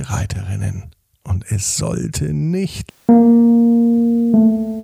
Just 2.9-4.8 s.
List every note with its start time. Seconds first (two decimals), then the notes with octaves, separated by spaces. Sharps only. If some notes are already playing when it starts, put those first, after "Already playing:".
3.09 A#3
4.34 A3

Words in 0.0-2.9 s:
Reiterinnen. Und es sollte nicht